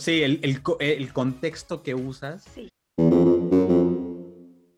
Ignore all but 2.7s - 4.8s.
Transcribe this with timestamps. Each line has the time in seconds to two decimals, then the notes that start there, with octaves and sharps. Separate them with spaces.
2.98 E2
3.11 F2
3.25 F2
3.51 F#2
3.69 F2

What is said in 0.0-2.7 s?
Sí, el, el, contexto que usas